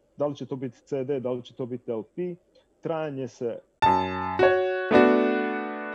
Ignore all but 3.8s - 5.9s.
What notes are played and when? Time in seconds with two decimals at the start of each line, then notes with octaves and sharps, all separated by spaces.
3.82 F#2 A5
4.39 F#4 C#5
4.91 A3 B3 D4 F#4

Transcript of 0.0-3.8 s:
da li će to biti CD, da li će to biti LP. Trajanje se